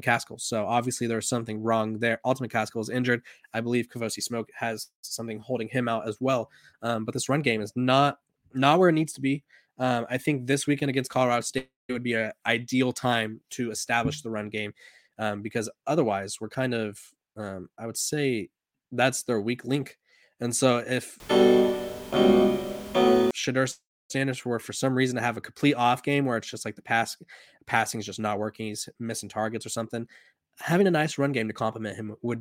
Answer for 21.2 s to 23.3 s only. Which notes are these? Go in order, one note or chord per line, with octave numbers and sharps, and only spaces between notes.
B2 G3 D4 A4
C#2 B2 G3
A2 F#3 B3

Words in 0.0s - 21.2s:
McCaskill. So obviously there's something wrong there. Alton McCaskill is injured. I believe Kavosiey Smoke has something holding him out as well. Um, but this run game is not not where it needs to be. I think this weekend against Colorado State would be an ideal time to establish the run game um, because otherwise we're kind of, um, I would say, that's their weak link. And so if